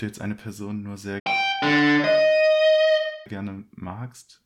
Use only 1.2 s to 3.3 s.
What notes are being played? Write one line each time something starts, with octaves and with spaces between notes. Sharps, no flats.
G5
D3
D#5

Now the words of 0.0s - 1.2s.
du jetzt eine Person nur sehr